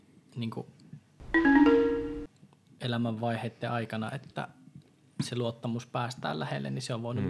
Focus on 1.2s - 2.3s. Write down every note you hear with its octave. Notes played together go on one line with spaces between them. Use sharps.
E4
C#4
D4
A#4